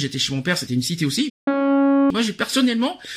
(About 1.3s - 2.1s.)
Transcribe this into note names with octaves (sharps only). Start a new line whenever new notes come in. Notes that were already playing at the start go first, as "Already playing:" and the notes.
C#4